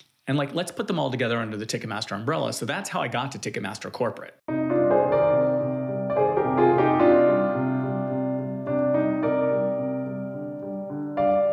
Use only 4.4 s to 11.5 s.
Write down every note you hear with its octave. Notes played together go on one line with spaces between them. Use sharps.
C3 D#4
D4 F4
G3
G#4 C5
D#3
A#4 D5
C3
C3
G3
D5
D#3 G#4 C5
G4 A#4
C3
F4 G#4
C3
D#4 G4
C3 D4 F4
G3
C3
G3
C3
G3
C3 D4
G3 D#4
C3 A#4 D5
G3
C3
G3
D3
G3
D3
G3 D5 F5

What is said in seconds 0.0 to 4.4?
And like, let's put them all together under the Ticketmaster umbrella. So that's how I got to Ticketmaster Corporate.